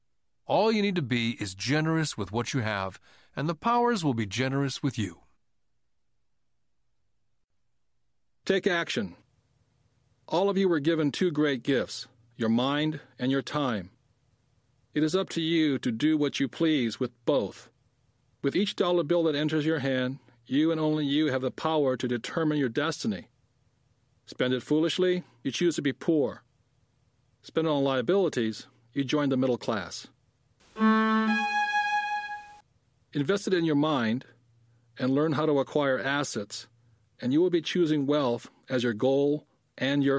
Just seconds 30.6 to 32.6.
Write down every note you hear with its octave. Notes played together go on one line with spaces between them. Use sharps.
A3
G#5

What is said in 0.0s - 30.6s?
All you need to be is generous with what you have, and the powers will be generous with you. Take action. All of you were given two great gifts your mind and your time. It is up to you to do what you please with both. With each dollar bill that enters your hand, you and only you have the power to determine your destiny. Spend it foolishly, you choose to be poor. Spend it on liabilities, you join the middle class.